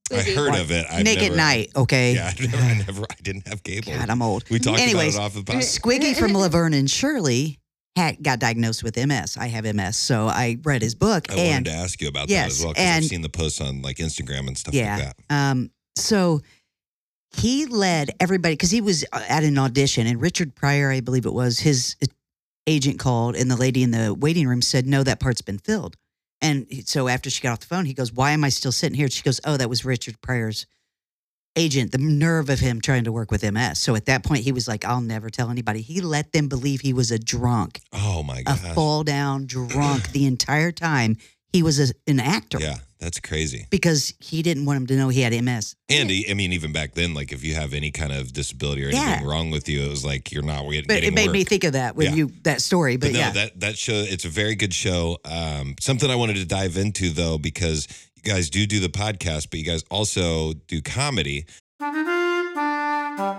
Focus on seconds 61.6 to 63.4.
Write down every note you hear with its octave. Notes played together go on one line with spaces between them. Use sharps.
D4
D#4
F4
D4
G3